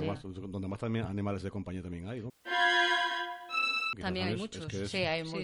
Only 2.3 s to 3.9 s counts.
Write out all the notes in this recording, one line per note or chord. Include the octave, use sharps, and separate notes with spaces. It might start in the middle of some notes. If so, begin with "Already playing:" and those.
F4 B5 G6 G#6
E6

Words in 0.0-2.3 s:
Además, donde más también animales de compañía también hay, ¿no?